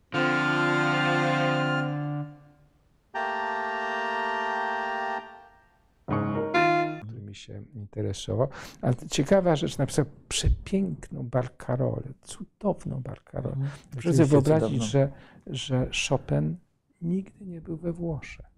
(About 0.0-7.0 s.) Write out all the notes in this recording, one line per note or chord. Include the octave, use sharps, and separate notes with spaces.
D3 F3 C4 F4 F6
A3 A#3 G4 G5 A5 A#5
F#1 G#2 C#6
D#4 A#4
D#3 F4 A6 D#7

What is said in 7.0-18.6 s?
którymi się interesował. Ale ciekawa rzecz, napisał przepiękną barkarolę, cudowną barkarolę. Mhm. Proszę sobie wyobrazić, że, że Chopin nigdy nie był we Włoszech.